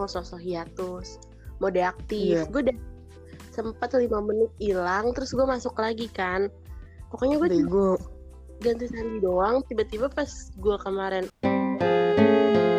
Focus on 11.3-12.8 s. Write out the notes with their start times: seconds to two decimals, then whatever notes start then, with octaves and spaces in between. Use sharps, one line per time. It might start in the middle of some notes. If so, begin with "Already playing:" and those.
11.43 G3 C4
11.81 F3 G#4
12.17 A3 C#4
12.54 F3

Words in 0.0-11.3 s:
sosok hiatus. Mau deaktif. Iya. gue udah sempat lima menit hilang terus gue masuk lagi kan. Pokoknya gue ganti sandi doang tiba-tiba pas gue kemarin